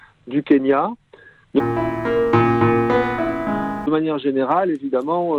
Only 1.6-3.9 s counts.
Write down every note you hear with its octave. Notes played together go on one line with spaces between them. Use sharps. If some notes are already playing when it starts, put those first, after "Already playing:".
Already playing: A#2
E4
A#3
A#2
A#2
B3
E4
G#3